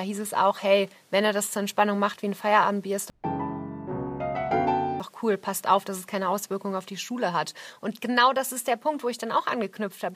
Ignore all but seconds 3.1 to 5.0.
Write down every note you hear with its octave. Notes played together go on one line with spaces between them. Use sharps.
F#2 C#3 E3 G#3 G5 A5
A5 B5
C#2 B2 F#3
D#5 F5
E5 F#5
F#2 D3 F#3 B3 F5 G5
G5 A5